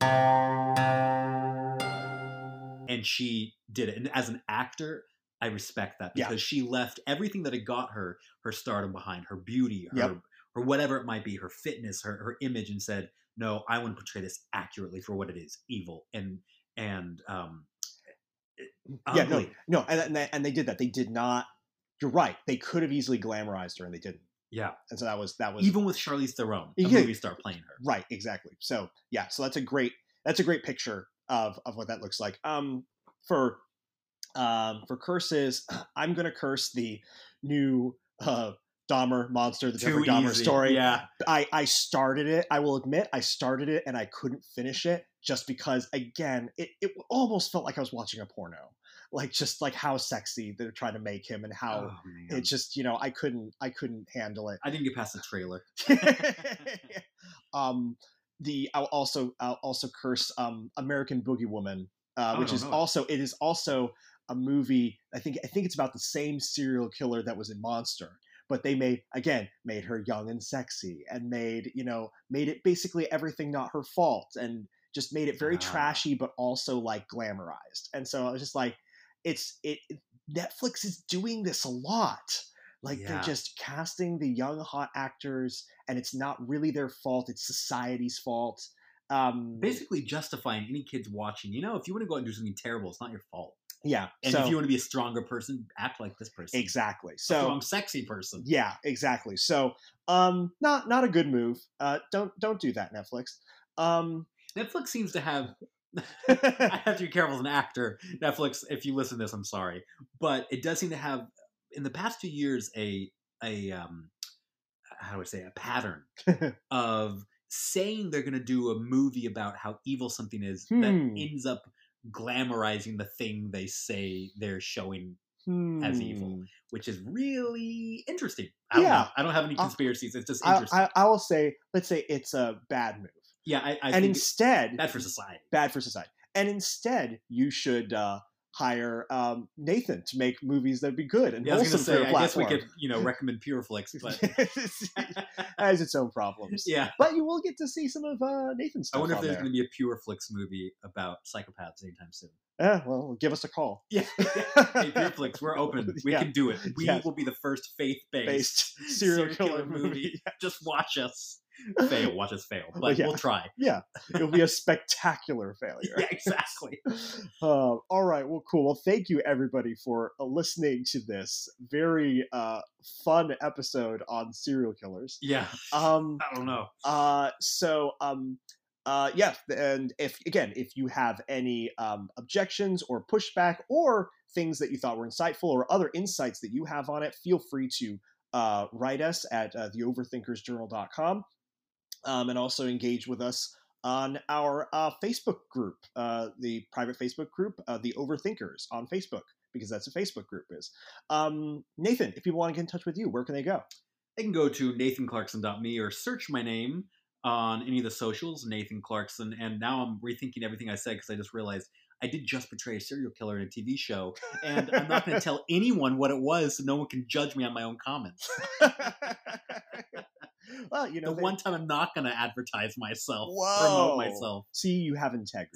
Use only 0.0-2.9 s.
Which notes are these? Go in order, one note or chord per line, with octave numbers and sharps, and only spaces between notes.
C3
C3
F5